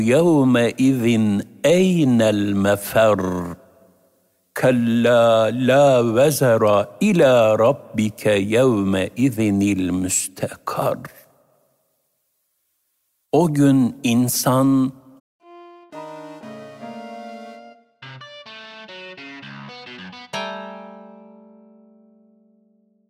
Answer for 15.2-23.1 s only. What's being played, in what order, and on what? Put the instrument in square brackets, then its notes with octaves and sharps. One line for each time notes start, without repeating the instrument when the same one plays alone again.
[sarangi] F4
[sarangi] D#3 [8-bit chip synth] D4 [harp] D#5 A#5 B5
[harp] A2 C#3 [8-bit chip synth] A3 [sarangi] D#5
[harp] A#3 D5 D#5 [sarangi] F5
[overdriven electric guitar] C3
D5
A3
F#3
C#3
C#2
B3
B2
F#2
B3
[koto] G3 A3 G5 G#5 A#5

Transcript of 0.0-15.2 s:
يَوْمَئِذٍ اَيْنَ الْمَفَرُّ كَلَّا لَا وَزَرَ اِلَى رَبِّكَ يَوْمَئِذٍ الْمُسْتَقَرُّ O gün insan